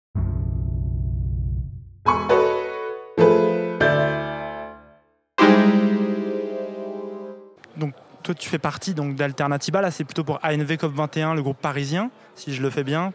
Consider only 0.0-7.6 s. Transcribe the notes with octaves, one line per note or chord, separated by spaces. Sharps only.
F#1 B1 F#2 F3
E1 G#5 B5 C#6
F#4 A4 B4 C#5 D#5
F3 A3 G#4 B4
D2 E4 D5 G6
G3 G#3 D#4 E4 G4 C5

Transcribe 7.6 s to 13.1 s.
donc toi tu fais partie donc d'Alternativa. Là, c'est plutôt pour ANV COP 21, le groupe parisien, si je le fais bien,